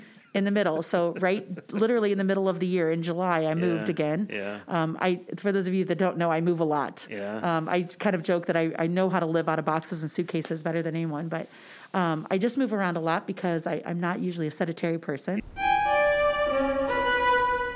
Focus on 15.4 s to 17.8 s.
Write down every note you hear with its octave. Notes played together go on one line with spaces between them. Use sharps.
G5 G#5
D5
C#4
B4